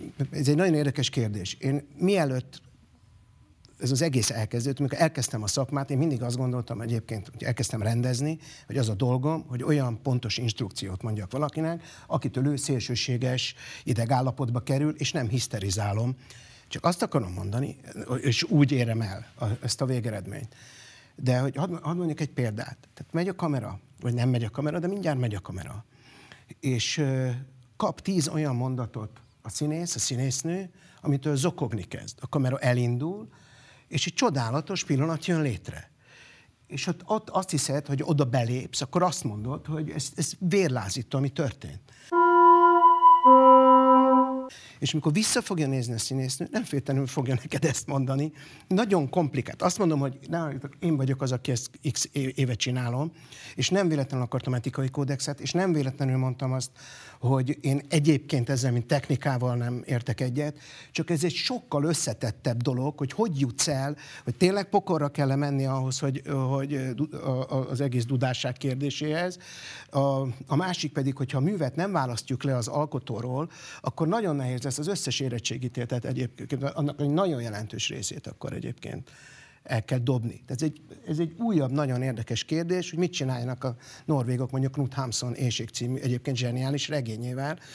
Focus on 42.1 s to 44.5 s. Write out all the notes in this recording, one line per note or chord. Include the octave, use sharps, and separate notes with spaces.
F4 B5
C4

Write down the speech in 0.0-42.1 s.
ez egy nagyon érdekes kérdés. Én mielőtt ez az egész elkezdődött, amikor elkezdtem a szakmát, én mindig azt gondoltam egyébként, hogy elkezdtem rendezni, hogy az a dolgom, hogy olyan pontos instrukciót mondjak valakinek, akitől ő szélsőséges idegállapotba kerül, és nem hiszterizálom. Csak azt akarom mondani, és úgy érem el ezt a végeredményt. De hogy hadd, hadd mondjuk egy példát. Tehát megy a kamera, vagy nem megy a kamera, de mindjárt megy a kamera. És kap tíz olyan mondatot a színész, a színésznő, amitől zokogni kezd. A kamera elindul, és egy csodálatos pillanat jön létre. És ott, ott azt hiszed, hogy oda belépsz, akkor azt mondod, hogy ez, ez vérlázító, ami történt.